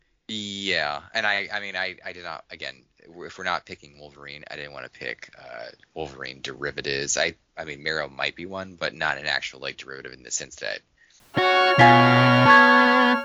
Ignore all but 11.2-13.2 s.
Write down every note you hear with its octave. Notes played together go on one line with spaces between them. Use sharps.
F#4 C#5 F6
B2 F4 G#5 B6
B3 A5 C#6 G#6